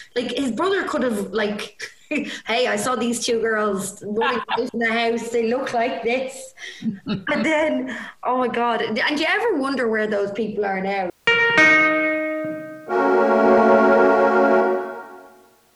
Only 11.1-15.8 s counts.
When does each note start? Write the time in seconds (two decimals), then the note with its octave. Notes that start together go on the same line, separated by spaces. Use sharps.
11.27 A#4
11.58 D#4
12.89 A3 A#3 C#4 F#4 A#4